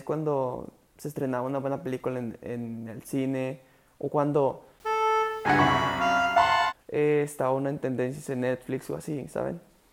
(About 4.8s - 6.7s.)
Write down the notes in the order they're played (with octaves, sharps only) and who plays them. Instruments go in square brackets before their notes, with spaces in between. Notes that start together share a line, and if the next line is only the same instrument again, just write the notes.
[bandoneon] A4
[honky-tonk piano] C#2 G2 F#5 [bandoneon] G#5
[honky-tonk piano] C2 F#2 C#6 [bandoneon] B5
[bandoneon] F5
[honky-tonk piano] F5 B5 C6 [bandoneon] F#5 A5